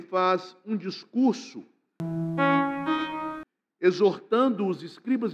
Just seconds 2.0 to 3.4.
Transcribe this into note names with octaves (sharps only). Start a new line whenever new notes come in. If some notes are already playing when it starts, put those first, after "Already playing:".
Already playing: E3
C#4
D#4